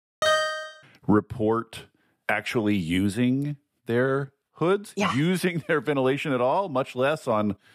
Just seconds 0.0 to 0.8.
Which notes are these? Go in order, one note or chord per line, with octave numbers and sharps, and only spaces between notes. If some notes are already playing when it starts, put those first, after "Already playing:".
D#5 G6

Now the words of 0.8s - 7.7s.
report actually using their hoods, yeah. using their ventilation at all, much less on